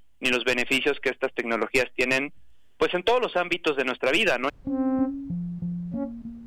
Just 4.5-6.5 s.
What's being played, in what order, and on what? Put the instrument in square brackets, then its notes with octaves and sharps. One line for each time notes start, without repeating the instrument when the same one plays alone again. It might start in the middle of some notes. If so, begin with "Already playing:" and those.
[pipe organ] C4 [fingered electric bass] C#4
[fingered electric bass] C#4
F3
F3
[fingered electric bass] A#3 [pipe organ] C#4
[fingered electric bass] A#3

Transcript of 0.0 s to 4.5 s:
ni los beneficios que estas tecnologías tienen, pues en todos los ámbitos de nuestra vida, ¿no?